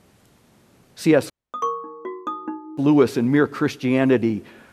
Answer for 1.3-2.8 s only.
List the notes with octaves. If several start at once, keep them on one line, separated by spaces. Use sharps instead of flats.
D#6
A#4 C#6
D#4
F#4
D#4 D#6
D#4